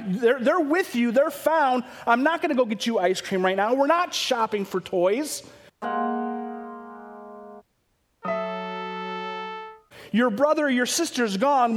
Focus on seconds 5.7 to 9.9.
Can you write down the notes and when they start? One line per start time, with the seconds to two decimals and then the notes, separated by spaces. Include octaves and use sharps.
5.82 G#3 A#3 F#5
8.25 F#3 A4 E5 D#6